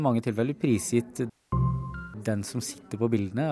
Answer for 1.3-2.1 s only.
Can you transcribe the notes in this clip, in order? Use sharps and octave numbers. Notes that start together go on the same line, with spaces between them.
C2 C3 F3 C6
F6